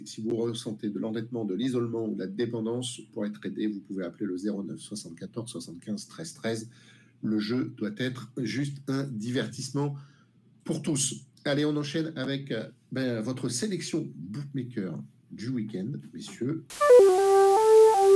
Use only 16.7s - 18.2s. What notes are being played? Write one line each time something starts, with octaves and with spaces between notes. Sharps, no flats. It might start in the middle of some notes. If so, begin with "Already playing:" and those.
D5
B4
G4
F#4
G4
A4
G4